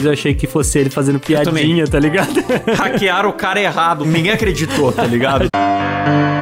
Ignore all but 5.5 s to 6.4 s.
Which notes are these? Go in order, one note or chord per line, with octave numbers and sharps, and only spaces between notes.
G2 F5
G1
D3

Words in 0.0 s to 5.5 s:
eu achei que fosse ele fazendo piadinha, tá ligado? Hackearam o cara errado. Ninguém acreditou, tá ligado?